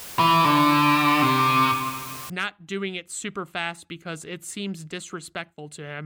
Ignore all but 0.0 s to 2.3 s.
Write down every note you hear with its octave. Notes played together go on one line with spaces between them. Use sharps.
E3
D3
C3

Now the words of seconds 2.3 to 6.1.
not doing it super fast because it seems disrespectful to him.